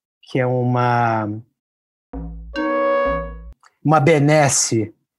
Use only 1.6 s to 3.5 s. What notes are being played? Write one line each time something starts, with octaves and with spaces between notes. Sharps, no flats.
A1
B3 D#4 A#4 C#5
A1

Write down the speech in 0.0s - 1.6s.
que é uma